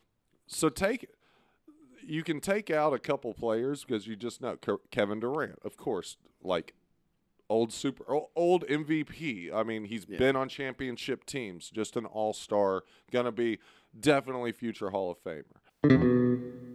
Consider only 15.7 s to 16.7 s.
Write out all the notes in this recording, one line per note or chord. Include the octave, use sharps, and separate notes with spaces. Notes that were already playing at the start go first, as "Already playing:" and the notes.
D3
C3
E2
B2